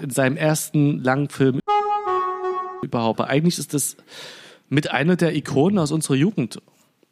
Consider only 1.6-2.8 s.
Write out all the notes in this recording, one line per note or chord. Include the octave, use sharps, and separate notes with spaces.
G#4
F#4
F#4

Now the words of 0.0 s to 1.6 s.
In seinem ersten langen Film